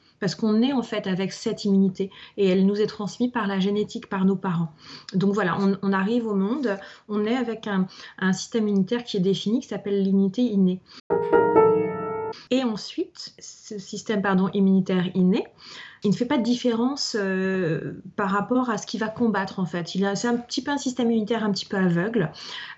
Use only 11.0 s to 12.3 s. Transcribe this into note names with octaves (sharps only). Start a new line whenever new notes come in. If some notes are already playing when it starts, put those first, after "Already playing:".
G#4 A#4
G#4 A#4
A4